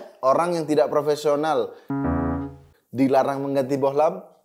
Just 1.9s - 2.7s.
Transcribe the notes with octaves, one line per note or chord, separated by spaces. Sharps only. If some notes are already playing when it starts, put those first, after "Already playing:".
Already playing: C#3
E2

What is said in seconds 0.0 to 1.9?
orang yang tidak profesional